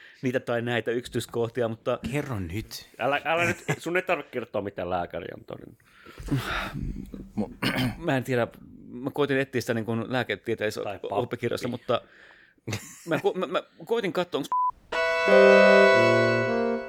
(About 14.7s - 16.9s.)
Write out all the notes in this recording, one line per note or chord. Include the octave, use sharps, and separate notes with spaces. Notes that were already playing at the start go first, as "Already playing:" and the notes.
B4 E5 C#6
G3 G4 C5 D#5
A#2
A#3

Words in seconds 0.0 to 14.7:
niitä tai näitä yksityiskohtia, mutta Kerro nyt. Älä, älä nyt, sun ei tarvitse kertoa, mitä lääkäri on todennut. mä en tiedä, mä koitin etsiä sitä niin lääketieteellisessä oppikirjassa, mutta mä, ko- mä, mä, koitin katsoa, onko